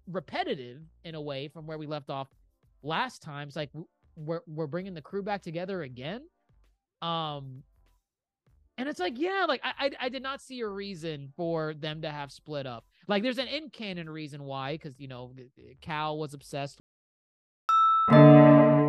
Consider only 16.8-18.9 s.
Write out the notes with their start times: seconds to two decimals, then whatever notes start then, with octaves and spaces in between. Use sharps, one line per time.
17.69 E6
18.10 D3 A#3 D#5